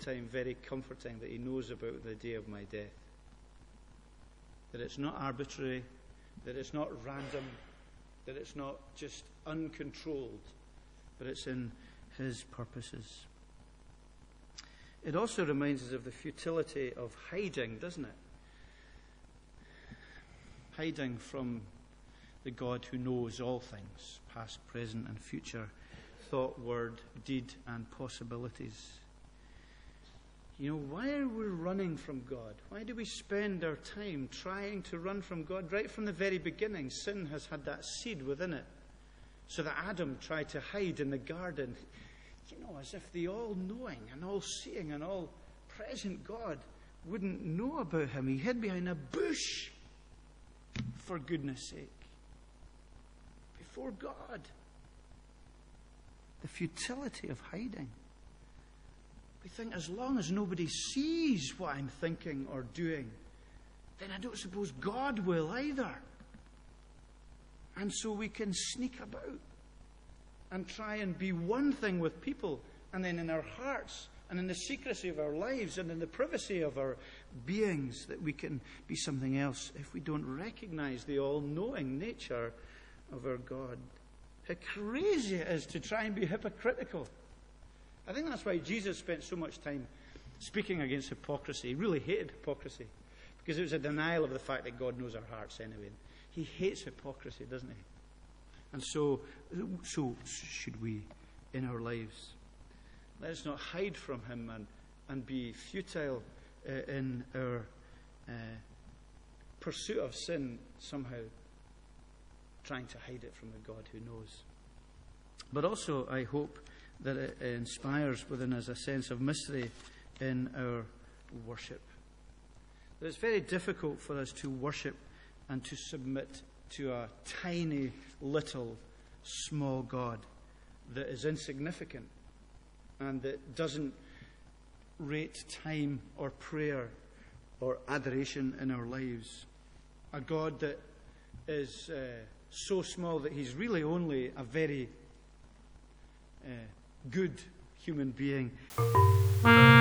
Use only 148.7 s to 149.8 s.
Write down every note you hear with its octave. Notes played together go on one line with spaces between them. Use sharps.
A#2
G2
A#2 A#3
C3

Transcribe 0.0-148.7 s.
time very comforting that he knows about the day of my death. That it's not arbitrary, that it's not random, that it's not just uncontrolled, but it's in His purposes. It also reminds us of the futility of hiding, doesn't it? Hiding from the God who knows all things, past, present, and future, thought, word, deed, and possibilities. You know, why are we running from God? Why do we spend our time trying to run from God? Right from the very beginning, sin has had that seed within it. So that Adam tried to hide in the garden, you know, as if the all knowing and all seeing and all present God wouldn't know about him. He hid behind a bush, for goodness sake, before God. The futility of hiding. We think as long as nobody sees what I'm thinking or doing, then I don't suppose God will either. And so we can sneak about and try and be one thing with people, and then in our hearts and in the secrecy of our lives and in the privacy of our beings, that we can be something else if we don't recognize the all knowing nature of our God. How crazy it is to try and be hypocritical I think that's why Jesus spent so much time speaking against hypocrisy. He really hated hypocrisy because it was a denial of the fact that God knows our hearts anyway. He hates hypocrisy, doesn't he? And so, so should we in our lives. Let us not hide from Him and, and be futile uh, in our uh, pursuit of sin, somehow trying to hide it from the God who knows. But also, I hope that it inspires within us a sense of mystery in our worship. That it's very difficult for us to worship and to submit to a tiny, little, small God that is insignificant and that doesn't rate time or prayer or adoration in our lives. A God that is uh, so small that he's really only a very uh, good human being